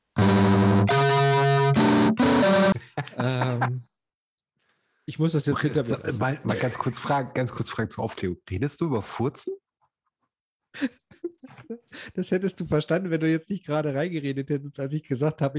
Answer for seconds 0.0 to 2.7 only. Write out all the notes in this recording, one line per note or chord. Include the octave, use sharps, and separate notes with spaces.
G#2 G3
C#3 G#4 F5
F#3 A3 D4 G4
B3 C#4 A4
F#3 G3 D5